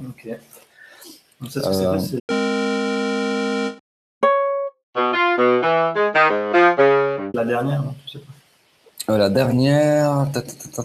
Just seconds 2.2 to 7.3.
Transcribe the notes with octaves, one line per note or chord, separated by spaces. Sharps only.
G#3 C4 A#4
C#5
B2
F4
B2
E3
G#3
D#3
G#2
F3
C#3
G2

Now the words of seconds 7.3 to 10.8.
la dernière, non tu sais pas. Euh, la dernière.